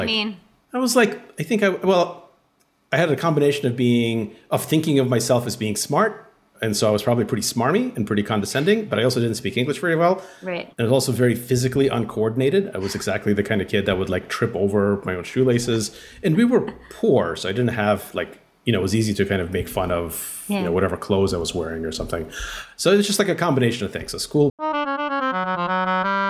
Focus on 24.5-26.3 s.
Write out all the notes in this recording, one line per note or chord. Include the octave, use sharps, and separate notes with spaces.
D#4
D4
C#4
D4
C#4
C4
F#3
F#3
F3
F#3
F#3
G3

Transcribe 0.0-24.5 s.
like. mean? I was like, I think I well, I had a combination of being of thinking of myself as being smart, and so I was probably pretty smarmy and pretty condescending. But I also didn't speak English very well. Right. And I was also very physically uncoordinated. I was exactly the kind of kid that would like trip over my own shoelaces. And we were poor, so I didn't have like you know it was easy to kind of make fun of you know whatever clothes I was wearing or something. So it's just like a combination of things. So school